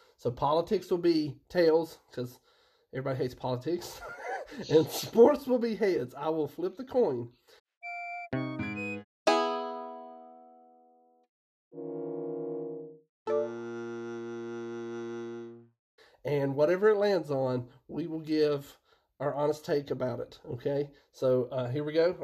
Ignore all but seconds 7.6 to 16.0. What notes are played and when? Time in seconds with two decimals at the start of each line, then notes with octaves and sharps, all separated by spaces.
7.83 F5 D7
8.33 C3 D#4 C#6
8.59 G#2 G#6 D7
8.76 B4 D#7
9.27 B3 E4 G#4
11.74 D#3 E3 C#4 F4 A#4
13.27 A#2 A4 D5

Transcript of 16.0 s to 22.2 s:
and whatever it lands on, we will give our honest take about it. Okay, so uh, here we go.